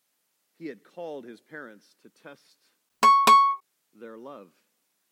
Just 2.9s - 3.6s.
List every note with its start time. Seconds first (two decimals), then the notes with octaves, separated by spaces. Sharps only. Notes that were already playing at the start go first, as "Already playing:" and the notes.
3.03 C#6
3.27 C#6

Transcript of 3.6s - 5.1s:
their love.